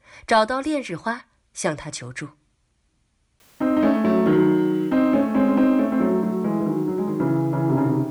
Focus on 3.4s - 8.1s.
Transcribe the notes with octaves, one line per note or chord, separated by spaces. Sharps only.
C4 D#4
D#4
A3 C#4
F#3 A3
D#3 F#3
C4 D#4
A3 C#4
G#3 C4
C#4
C4 D#4
A3 C#4
C4
F#3 A3
F#3 A3
E3 G#3
E3
D#3 F#3
F#3
G#3
D#3 F#3
C#3 E3
C#3 E3
C3 D#3
C#3
C3 D#3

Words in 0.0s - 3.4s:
找到恋日花向他求助。